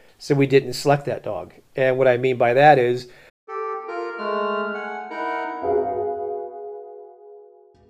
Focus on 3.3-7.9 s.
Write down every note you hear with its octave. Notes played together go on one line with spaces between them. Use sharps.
G4 A4
F4 A#4
G#3 A3 F6
F#5 G#5
D#4 E4 A#4 F#5
F#4 G#4 B4 F5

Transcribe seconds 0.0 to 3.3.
so we didn't select that dog. And what I mean by that is